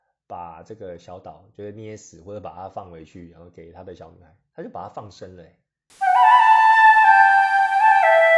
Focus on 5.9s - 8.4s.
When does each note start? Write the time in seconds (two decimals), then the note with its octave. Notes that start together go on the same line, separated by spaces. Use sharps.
6.01 G5
6.07 F#5
6.15 B5
6.23 A5
6.31 B5
6.40 A5
6.94 A5
7.04 G5
7.70 G5
7.80 A5
7.91 G5
8.03 E5